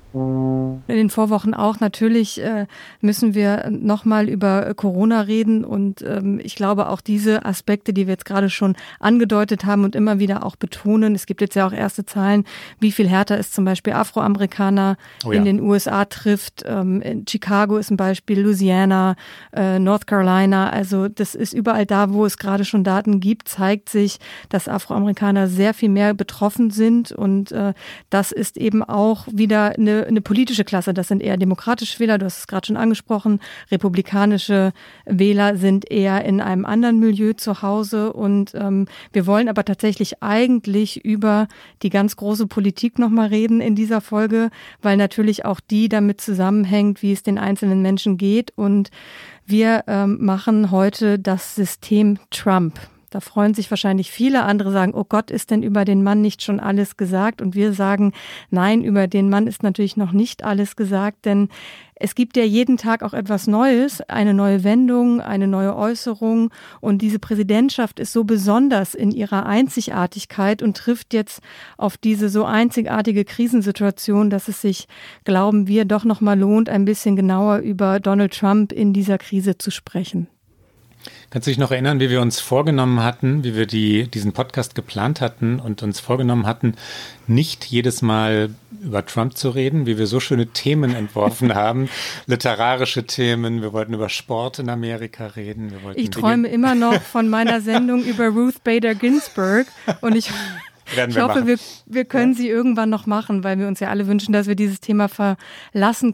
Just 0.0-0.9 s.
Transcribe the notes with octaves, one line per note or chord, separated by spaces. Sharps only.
C3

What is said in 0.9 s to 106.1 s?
in den Vorwochen auch, natürlich äh, müssen wir nochmal über Corona reden. Und ähm, ich glaube auch diese Aspekte, die wir jetzt gerade schon angedeutet haben und immer wieder auch betonen. Es gibt jetzt ja auch erste Zahlen, wie viel härter es zum Beispiel Afroamerikaner oh ja. in den USA trifft. Ähm, in Chicago ist ein Beispiel, Louisiana, äh, North Carolina. Also das ist überall da, wo es gerade schon Daten gibt, zeigt sich, dass Afroamerikaner sehr viel mehr betroffen sind und äh, das ist eben auch wieder eine, eine politische Klasse. Das sind eher demokratische Wähler, du hast es gerade schon angesprochen. Republikanische Wähler sind eher in einem anderen Milieu zu Hause. Und ähm, wir wollen aber tatsächlich eigentlich über die ganz große Politik nochmal reden in dieser Folge, weil natürlich auch die damit zusammenhängt, wie es den einzelnen Menschen geht. Und wir ähm, machen heute das System Trump. Da freuen sich wahrscheinlich viele. Andere sagen, oh Gott, ist denn über den Mann nicht schon alles gesagt? Und wir sagen, nein, über den Mann ist natürlich noch nicht alles gesagt, denn es gibt ja jeden Tag auch etwas Neues, eine neue Wendung, eine neue Äußerung. Und diese Präsidentschaft ist so besonders in ihrer Einzigartigkeit und trifft jetzt auf diese so einzigartige Krisensituation, dass es sich, glauben wir, doch nochmal lohnt, ein bisschen genauer über Donald Trump in dieser Krise zu sprechen. Kannst du dich noch erinnern, wie wir uns vorgenommen hatten, wie wir die, diesen Podcast geplant hatten und uns vorgenommen hatten, nicht jedes Mal über Trump zu reden, wie wir so schöne Themen entworfen haben, literarische Themen, wir wollten über Sport in Amerika reden. ich träume immer noch von meiner Sendung über Ruth Bader Ginsburg und ich werden ich wir hoffe, wir, wir können ja. sie irgendwann noch machen, weil wir uns ja alle wünschen, dass wir dieses Thema verlassen